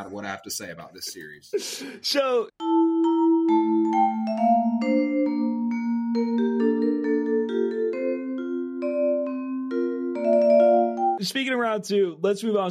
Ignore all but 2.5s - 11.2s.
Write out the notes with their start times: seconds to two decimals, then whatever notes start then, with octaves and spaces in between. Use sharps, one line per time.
2.60 E4 A5
3.04 E4 A#5
3.49 A3 A5
3.85 A5
3.93 A3 G5
4.27 E5
4.37 A#3 F5
4.81 D4 C5
5.26 A#3
5.71 A#3
6.15 A#3 A#4
6.38 G4
6.60 D4 A4
6.82 A#4
7.04 A#3 A4
7.26 A4
7.49 F4 G4
7.71 A4
7.93 C4 C5
8.38 F4
8.82 C4 D5
9.26 C4
9.71 F4 A#4
10.15 A#3 D5
10.25 E5
10.33 D5
10.42 E5
10.50 D5
10.60 F4 F5
10.97 G5